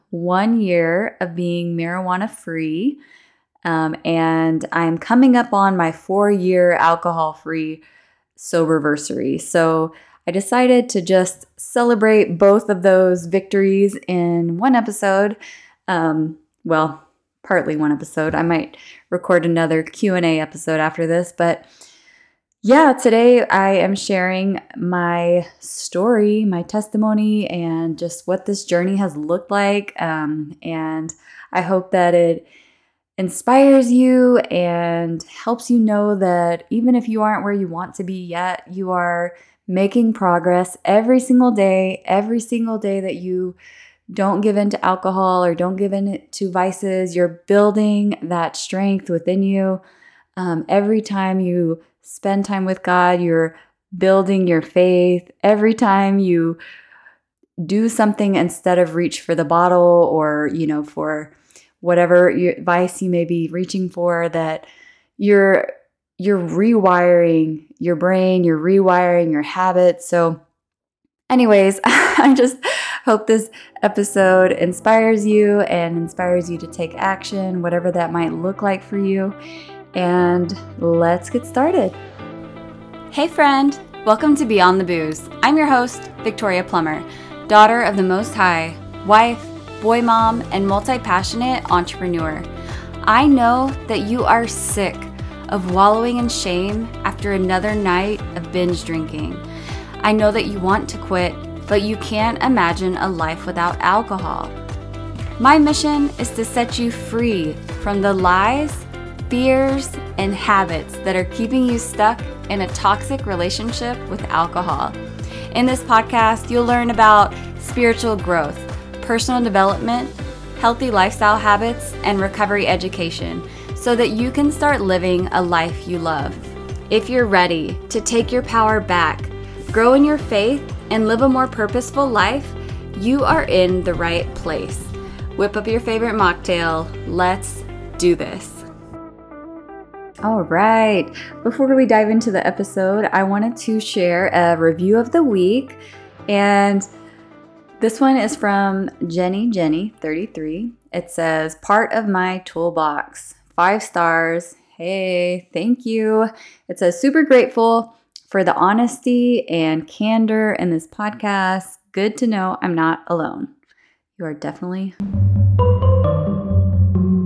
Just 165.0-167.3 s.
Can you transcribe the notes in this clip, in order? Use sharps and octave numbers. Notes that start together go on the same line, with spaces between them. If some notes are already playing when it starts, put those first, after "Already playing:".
Already playing: G3
G2
G2
F#2 B4
F#2 C5
D#3 D5
G3
F#2
F#2
F#3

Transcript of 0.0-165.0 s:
one year of being marijuana free. Um, and I'm coming up on my four year alcohol free soberversary. So I decided to just celebrate both of those victories in one episode. Um, well, partly one episode. I might record another Q&A episode after this, but yeah, today I am sharing my story, my testimony, and just what this journey has looked like. Um, and I hope that it inspires you and helps you know that even if you aren't where you want to be yet, you are making progress every single day, every single day that you don't give in to alcohol or don't give in to vices. You're building that strength within you. Um, every time you spend time with God, you're building your faith. Every time you do something instead of reach for the bottle or, you know, for whatever advice you may be reaching for, that you're you're rewiring your brain, you're rewiring your habits. So, anyways, I'm just hope this episode inspires you and inspires you to take action, whatever that might look like for you. And let's get started. Hey, friend, welcome to Beyond the Booze. I'm your host, Victoria Plummer, daughter of the Most High, wife, boy mom, and multi passionate entrepreneur. I know that you are sick of wallowing in shame after another night of binge drinking. I know that you want to quit, but you can't imagine a life without alcohol. My mission is to set you free from the lies, fears, and habits that are keeping you stuck in a toxic relationship with alcohol. In this podcast, you'll learn about spiritual growth, personal development, healthy lifestyle habits, and recovery education so that you can start living a life you love. If you're ready to take your power back, grow in your faith, and live a more purposeful life, you are in the right place. Whip up your favorite mocktail. Let's do this. All right. Before we dive into the episode, I wanted to share a review of the week. And this one is from Jenny Jenny 33. It says, Part of my toolbox five stars. Hey, thank you. It says, super grateful for the honesty and candor in this podcast. Good to know I'm not alone. You are definitely